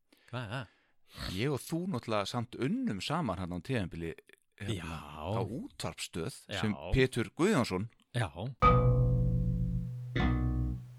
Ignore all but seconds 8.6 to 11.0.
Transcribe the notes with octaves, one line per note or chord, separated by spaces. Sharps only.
F1 A#1 B2
B1 A#2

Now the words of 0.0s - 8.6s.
hvað er það? Ég og þú náttúrulega samt unnum saman hann á tíðanbili Já. á útvarpstöð Já. sem Pétur Guðjónsson Já,